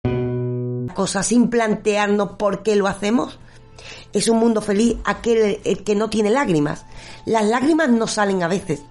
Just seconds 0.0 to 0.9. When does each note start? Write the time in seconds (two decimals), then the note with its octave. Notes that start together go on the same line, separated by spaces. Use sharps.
0.05 B2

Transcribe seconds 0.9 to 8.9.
cosas sin plantearnos por qué lo hacemos? Es un mundo feliz aquel el que no tiene lágrimas. Las lágrimas no salen a veces